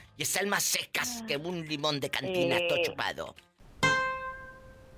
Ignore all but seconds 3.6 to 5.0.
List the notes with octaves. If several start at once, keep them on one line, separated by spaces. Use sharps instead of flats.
C5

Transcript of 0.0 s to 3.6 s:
Y están más secas que un limón de cantina Eh, todo chupado.